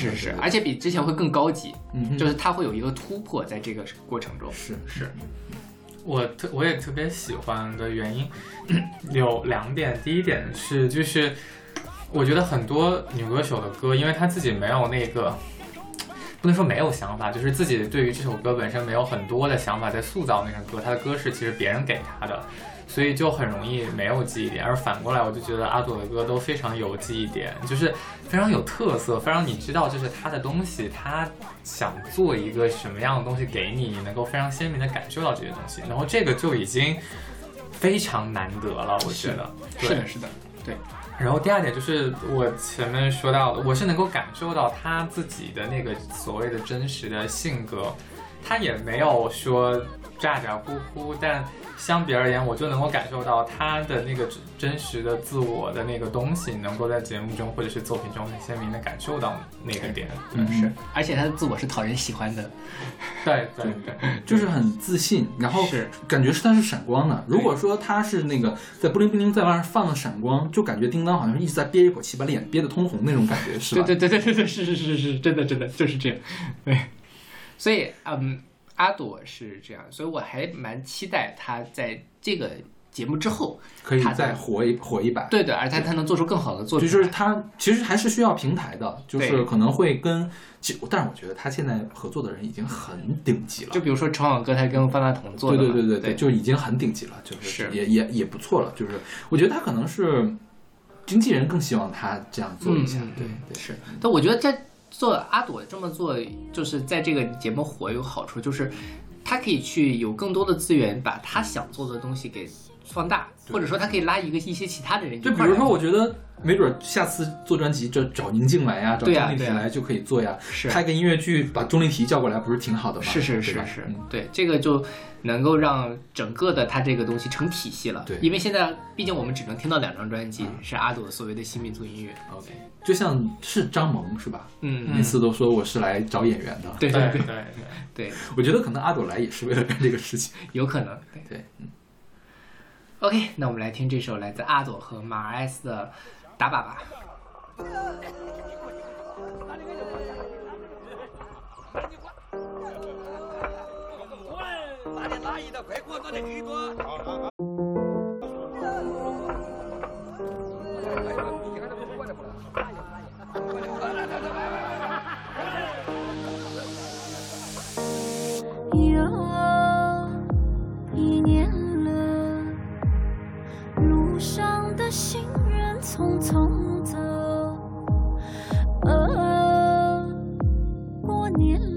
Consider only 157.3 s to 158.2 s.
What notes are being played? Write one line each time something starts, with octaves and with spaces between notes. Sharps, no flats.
F3
F3
A3 B4
A3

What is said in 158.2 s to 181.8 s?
有一年的行人匆匆走。呃，过年